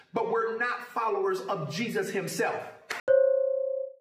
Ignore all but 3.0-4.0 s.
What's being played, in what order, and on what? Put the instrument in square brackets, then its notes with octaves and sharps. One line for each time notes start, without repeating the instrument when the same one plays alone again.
[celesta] C5 C#5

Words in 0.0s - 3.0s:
but we're not followers of Jesus himself.